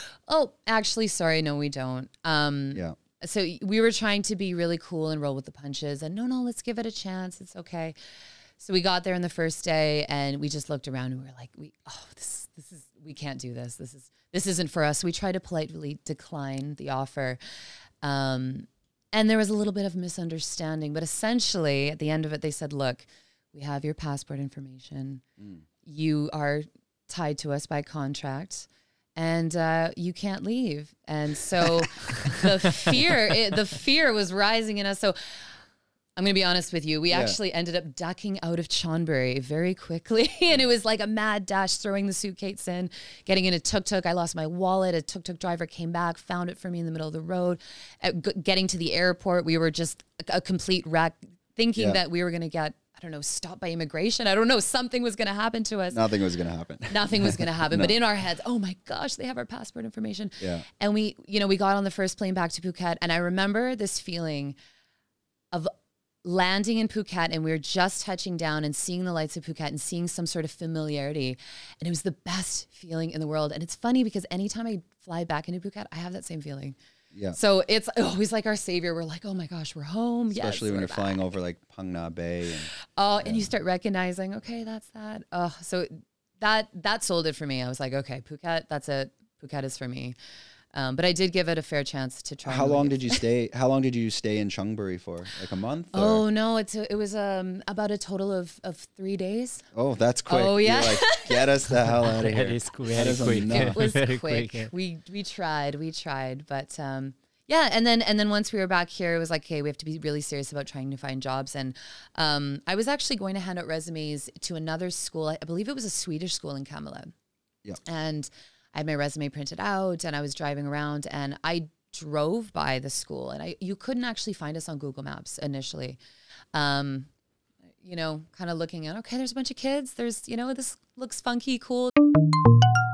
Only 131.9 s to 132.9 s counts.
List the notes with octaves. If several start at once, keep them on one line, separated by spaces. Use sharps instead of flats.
D4
D#3
C6
A#2
F#5
F6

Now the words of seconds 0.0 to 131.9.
oh, actually, sorry, no, we don't. Um, Yeah. So we were trying to be really cool and roll with the punches, and no, no, let's give it a chance. It's okay. So we got there on the first day, and we just looked around, and we were like, "We, oh, this, this is, we can't do this. This is, this isn't for us." We tried to politely decline the offer. Um, and there was a little bit of misunderstanding, but essentially at the end of it, they said, look, we have your passport information. You are tied to us by contract and uh, you can't leave. And so the fear, it, the fear was rising in us. So I'm going to be honest with you. We Yeah. actually ended up ducking out of Chonburi very quickly. and it was like a mad dash throwing the suitcase in, getting in a tuk tuk. I lost my wallet. A tuk tuk driver came back, found it for me in the middle of the road. At g- getting to the airport, we were just a, a complete wreck, thinking Yeah. that we were going to get, I don't know, stopped by immigration. I don't know, something was going to happen to us Nothing was going to happen. nothing was going to happen. But in our heads, oh my gosh, they have our passport information. Yeah. And we, you know, we got on the first plane back to Phuket, and I remember this feeling of landing in Phuket, and we were just touching down and seeing the lights of Phuket and seeing some sort of familiarity, and it was the best feeling in the world. And it's funny because anytime I fly back into Phuket, I have that same feeling. Yeah. So it's always like our savior. We're like, oh my gosh, we're home. Especially yes, when you're back. flying over like Phang Nga Bay and Oh, and you start recognizing, okay, that's that. Oh, so that that sold it for me. I was like, okay, Phuket, that's it. Phuket is for me. Um, but I did give it a fair chance to try. How and long did you stay? How long did you stay in Chonburi for? Like a month? or- Oh no! It's a, it was um about a total of, of three days. Oh, that's quick. Oh, You're yeah. like, get us the hell out of here. That is qu- That quick. enough. It was quick. quick, yeah. We we tried, we tried, but um, yeah. And then and then once we were back here, it was like, okay, we have to be really serious about trying to find jobs. And um, I was actually going to hand out resumes to another school. I believe it was a Swedish school in Kamala. Yeah. And I had my resume printed out, and I was driving around, and I drove by the school, and I you couldn't actually find us on Google Maps initially. Um, you know, kind of looking at, okay, there's a bunch of kids. There's, you know, this looks funky, cool.